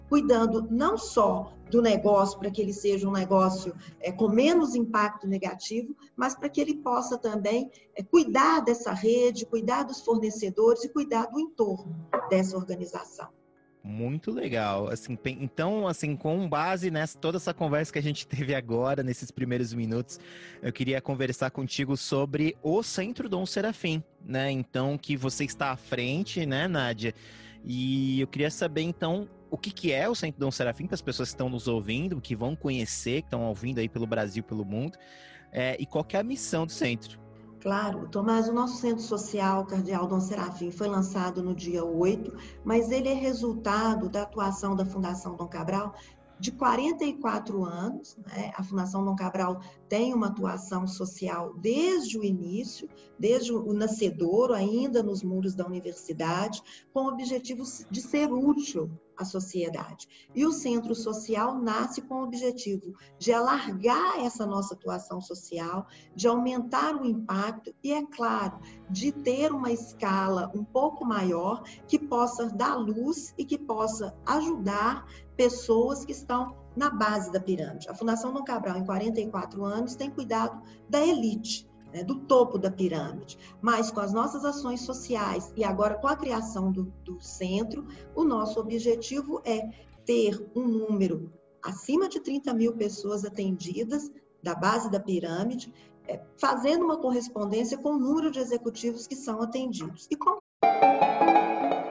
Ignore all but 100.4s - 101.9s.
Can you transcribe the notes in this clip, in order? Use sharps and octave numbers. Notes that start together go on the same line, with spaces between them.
A3 F5 G5
C#4 G5 A5
A3 F#5 G#5
E4 G#5
G5
F#5 G#5
A3
C#4 F5
F#5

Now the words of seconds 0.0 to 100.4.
cuidando não só do negócio para que ele seja um negócio é, com menos impacto negativo, mas para que ele possa também é, cuidar dessa rede, cuidar dos fornecedores e cuidar do entorno dessa organização. Muito legal. Assim, então, assim, com base nessa toda essa conversa que a gente teve agora, nesses primeiros minutos, eu queria conversar contigo sobre o Centro Dom Serafim, né? Então, que você está à frente, né, Nádia? E eu queria saber, então, o que, que é o Centro Dom Serafim, para as pessoas que estão nos ouvindo, que vão conhecer, que estão ouvindo aí pelo Brasil, pelo mundo, é, e qual é a missão do centro? Claro, Tomás, o nosso Centro Social Cardeal Dom Serafim foi lançado no dia 8, mas ele é resultado da atuação da Fundação Dom Cabral de 44 anos. Né? A Fundação Dom Cabral tem uma atuação social desde o início, desde o nascedouro, ainda nos muros da universidade, com o objetivo de ser útil a sociedade. E o centro social nasce com o objetivo de alargar essa nossa atuação social, de aumentar o impacto e, é claro, de ter uma escala um pouco maior que possa dar luz e que possa ajudar pessoas que estão na base da pirâmide. A Fundação Dom Cabral, em 44 anos, tem cuidado da elite né, do topo da pirâmide. Mas com as nossas ações sociais e agora com a criação do, do centro, o nosso objetivo é ter um número acima de 30 mil pessoas atendidas da base da pirâmide, é, fazendo uma correspondência com o número de executivos que são atendidos. E como